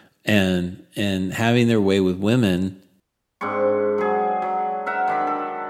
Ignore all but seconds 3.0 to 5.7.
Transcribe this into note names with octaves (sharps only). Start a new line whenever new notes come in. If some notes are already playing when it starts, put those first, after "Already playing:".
G#2 C4 D4 C#6
F#3 G#4
F#3
A#4 E5 F#5
D#3 D4 B5
A4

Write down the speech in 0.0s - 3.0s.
and and having their way with women,